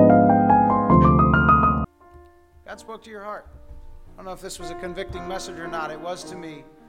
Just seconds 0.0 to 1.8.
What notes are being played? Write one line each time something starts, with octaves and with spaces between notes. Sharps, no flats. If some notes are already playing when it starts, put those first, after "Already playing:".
Already playing: G#2 F3 B3 D4 D#5
F5
G5
G#5
C6
D2 C3 F3 C6
D6
D#6
F6
D#6
D#6